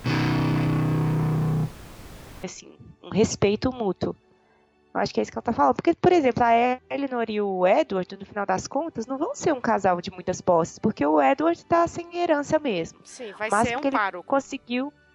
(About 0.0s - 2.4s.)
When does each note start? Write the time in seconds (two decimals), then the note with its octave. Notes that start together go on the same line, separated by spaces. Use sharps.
0.06 B2 D#3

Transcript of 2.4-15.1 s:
Assim, um respeito mútuo. Eu acho que é isso que ela tá falando. Porque, por exemplo, a Eleanor e o Edward, no final das contas, não vão ser um casal de muitas posses, porque o Edward tá sem herança mesmo. Sim, vai Mas ser um pároco. conseguiu.